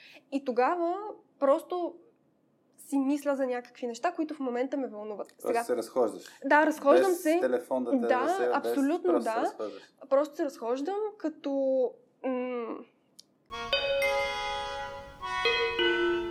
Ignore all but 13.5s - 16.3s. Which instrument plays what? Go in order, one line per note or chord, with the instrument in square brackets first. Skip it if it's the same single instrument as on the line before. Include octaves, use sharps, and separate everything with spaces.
[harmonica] A#3 C#6
[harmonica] C#4 [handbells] C#5
[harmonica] C#4 G#4 B4 [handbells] C7
[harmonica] F#4 B5 C#6
[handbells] A#4
[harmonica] A3 A4 [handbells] F4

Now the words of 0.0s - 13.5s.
И тогава просто си мисля за някакви неща, които в момента ме вълнуват. Сега... се разхождаш. Да, разхождам без се. телефон да те Да, разсея, абсолютно без... да. Просто се просто се разхождам, като м-